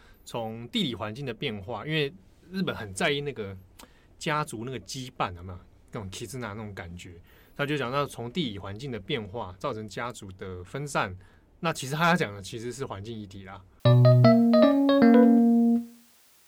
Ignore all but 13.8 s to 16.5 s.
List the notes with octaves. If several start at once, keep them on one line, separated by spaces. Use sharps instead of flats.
B2 D5
D#5
A#3 E5
D#5
C#4 D5
C#5
A#3
B4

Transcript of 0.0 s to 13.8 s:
从地理环境的变化，因为日本很在意那个家族那个羁绊，有没有 那种 k i z n a 那种感觉？他就讲到从地理环境的变化造成家族的分散，那其实他要讲的其实是环境议题啦，